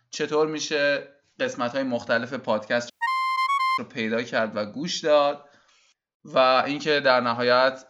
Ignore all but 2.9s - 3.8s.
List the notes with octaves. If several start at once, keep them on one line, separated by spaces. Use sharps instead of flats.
A#5
C6
C6
C#6
C6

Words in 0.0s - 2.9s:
چطور میشه قسمت های مختلف پادکست